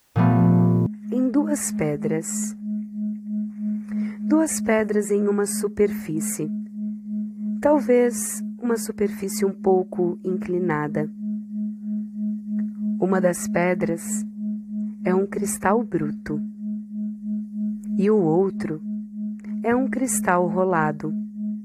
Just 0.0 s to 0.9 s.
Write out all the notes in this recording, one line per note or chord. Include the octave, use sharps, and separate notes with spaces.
A#2 F3 G3 A3 B3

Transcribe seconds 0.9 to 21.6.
em duas pedras. Duas pedras em uma superfície talvez uma superfície um pouco inclinada. Uma das pedras é um cristal bruto e o outro é um cristal rolado,